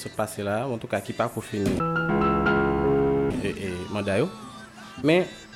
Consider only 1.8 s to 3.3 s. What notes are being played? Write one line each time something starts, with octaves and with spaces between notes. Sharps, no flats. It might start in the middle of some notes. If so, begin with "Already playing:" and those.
Already playing: E3 E6
F6
C#2
E6
C#2 F6
C#3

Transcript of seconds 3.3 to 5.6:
et, et mandat. Mais